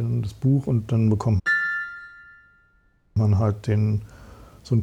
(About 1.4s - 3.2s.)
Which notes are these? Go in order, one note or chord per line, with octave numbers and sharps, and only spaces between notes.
F6 A6 B6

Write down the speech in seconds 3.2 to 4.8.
man halt den, so einen